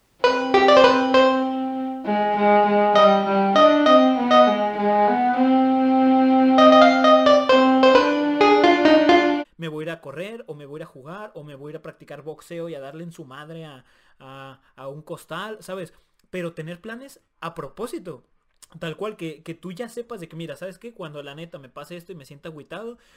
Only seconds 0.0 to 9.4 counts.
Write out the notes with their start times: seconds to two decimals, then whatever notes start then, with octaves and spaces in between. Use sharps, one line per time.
0.24 C4 B4
0.54 G4
0.68 D5
0.77 C5
0.84 B4
1.14 C5
2.05 G#3
2.36 G#3
2.66 G#3
2.96 G3 D#5
3.25 G3
3.56 D4 D#5
3.86 C4 D#5
4.17 B3
4.32 D#5
4.47 G#3
4.77 G#3
5.08 B3
5.37 C4
6.58 D#5
6.72 D#5
6.82 F5
7.04 D#5
7.26 D5
7.49 C4 C5
7.83 C5
7.94 D4 B4
8.41 G#4
8.64 F4
8.85 D#4
9.09 F4